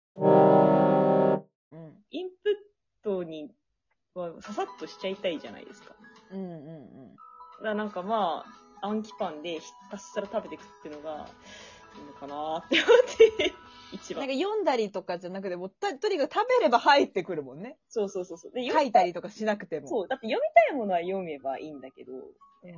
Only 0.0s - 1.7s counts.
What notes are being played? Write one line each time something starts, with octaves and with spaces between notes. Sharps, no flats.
C3 D#3 F#3 G3